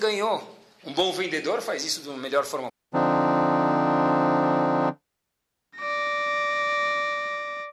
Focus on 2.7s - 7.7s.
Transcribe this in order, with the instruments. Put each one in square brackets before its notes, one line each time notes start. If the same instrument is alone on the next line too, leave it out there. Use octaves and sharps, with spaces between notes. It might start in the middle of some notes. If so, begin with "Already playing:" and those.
[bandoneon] D3 F3 C4 D4 D#4
[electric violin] D5 A#6